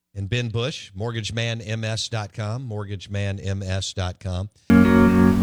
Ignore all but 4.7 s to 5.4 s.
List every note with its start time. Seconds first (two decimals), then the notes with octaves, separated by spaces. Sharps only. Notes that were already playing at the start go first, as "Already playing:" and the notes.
Already playing: F#2 A#3 C#4
4.85 F#3
5.09 F#2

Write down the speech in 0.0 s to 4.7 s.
and Ben Bush, mortgagemanms.com, mortgagemanms.com.